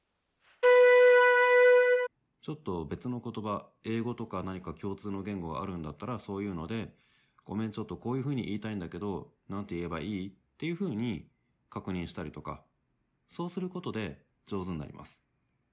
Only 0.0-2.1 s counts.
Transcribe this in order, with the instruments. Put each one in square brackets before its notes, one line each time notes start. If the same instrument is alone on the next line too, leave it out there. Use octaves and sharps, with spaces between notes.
[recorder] B4